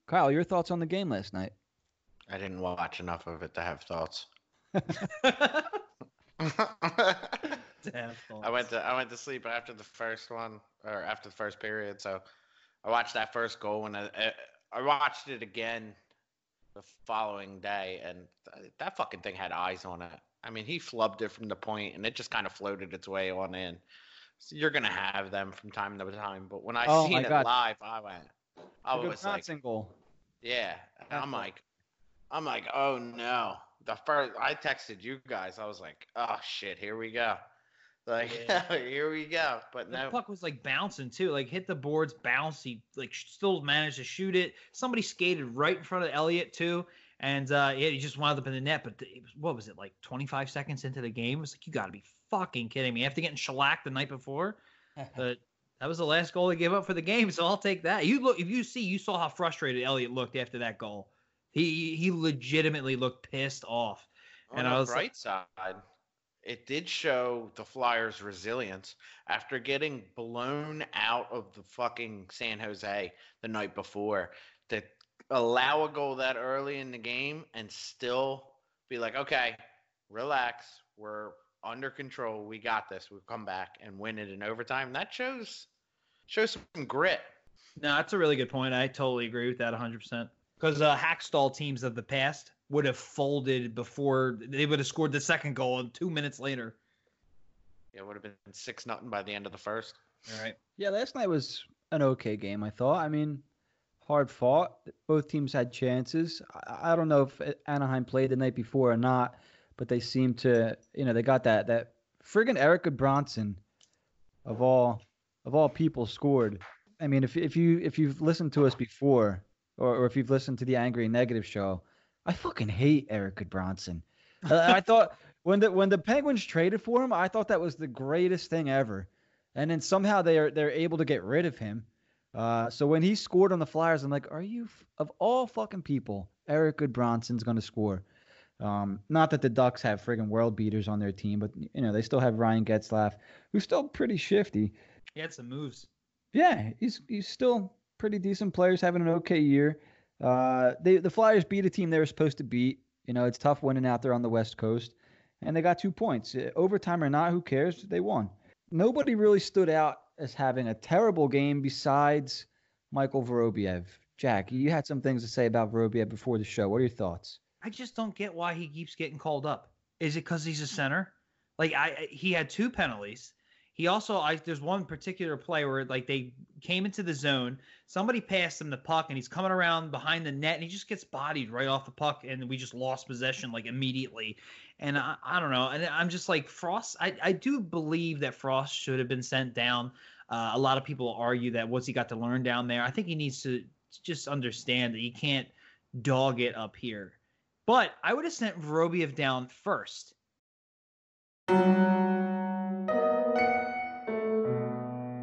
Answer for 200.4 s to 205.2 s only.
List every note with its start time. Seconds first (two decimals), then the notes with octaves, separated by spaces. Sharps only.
201.48 F#3 G3
202.88 A#3 B3 D#5
203.36 F#5 C#7
204.07 A3
204.45 B2